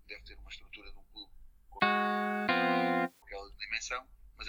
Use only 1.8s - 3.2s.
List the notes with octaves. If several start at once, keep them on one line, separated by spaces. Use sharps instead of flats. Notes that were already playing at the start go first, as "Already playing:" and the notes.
G#3 F#4
F3 B3 C4 F4